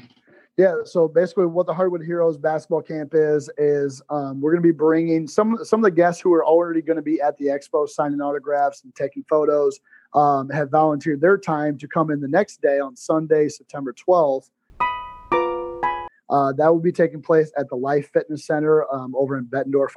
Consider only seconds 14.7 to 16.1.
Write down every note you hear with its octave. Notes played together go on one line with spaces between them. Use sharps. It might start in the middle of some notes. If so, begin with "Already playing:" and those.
B5 D#6
F4 B4 A#5 D6
G#5 B5